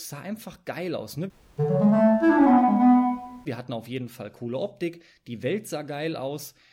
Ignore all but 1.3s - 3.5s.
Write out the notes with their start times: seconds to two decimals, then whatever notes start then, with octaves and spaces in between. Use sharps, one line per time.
1.59 D3
1.69 F#3
1.81 G#3
1.91 A3
2.22 E4
2.30 D4
2.38 C#4
2.46 B3
2.57 B3
2.67 G#3
2.78 B3